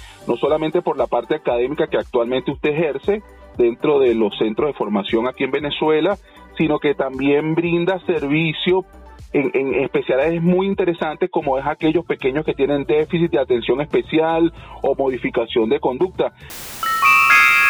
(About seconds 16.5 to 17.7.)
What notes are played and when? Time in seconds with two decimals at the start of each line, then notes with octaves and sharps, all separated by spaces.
16.83 E6 A#6
17.02 C#6 D#6 D7 E7
17.29 D#6 F6 G#6 C7 C#7 D#7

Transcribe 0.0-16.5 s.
no solamente por la parte académica que actualmente usted ejerce dentro de los centros de formación aquí en Venezuela, sino que también brinda servicio en, especialidades muy interesantes como es aquellos pequeños que tienen déficit de atención especial o modificación de conducta.